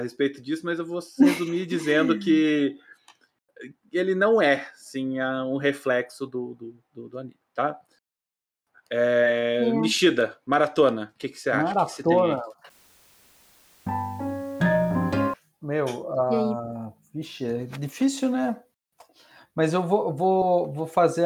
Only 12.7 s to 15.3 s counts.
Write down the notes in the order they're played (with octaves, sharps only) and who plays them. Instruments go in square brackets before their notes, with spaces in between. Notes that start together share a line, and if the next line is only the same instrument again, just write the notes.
[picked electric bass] G2 G3 B3 [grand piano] G5 A5 B5
[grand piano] C#4 G#5
[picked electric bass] B1 [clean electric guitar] F3 F#4 D5 [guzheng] D#4 [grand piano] G#6 A6
[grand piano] G2 C4
[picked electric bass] G#2 [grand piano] C#4 [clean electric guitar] D4 G4 C5 [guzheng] F4